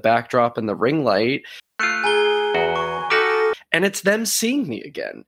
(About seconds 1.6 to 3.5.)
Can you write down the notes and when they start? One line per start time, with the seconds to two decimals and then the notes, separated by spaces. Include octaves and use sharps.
1.79 A3 F4 F#6 C#7 D#7
2.04 G#4 G#5 A#5 G7
2.54 E2 F#4
2.76 G#5 C#6
3.10 D#4 F#4 G4 A4 D6 F6 A#6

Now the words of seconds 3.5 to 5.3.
and it's them seeing me again.